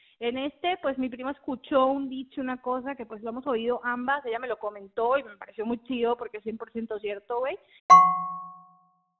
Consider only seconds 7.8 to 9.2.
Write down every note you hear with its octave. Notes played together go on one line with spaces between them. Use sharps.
F#5 C6 C#6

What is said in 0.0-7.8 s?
En este, pues mi prima escuchó un dicho, una cosa que pues lo hemos oído ambas, ella me lo comentó y me pareció muy chido porque es 100% cierto, güey.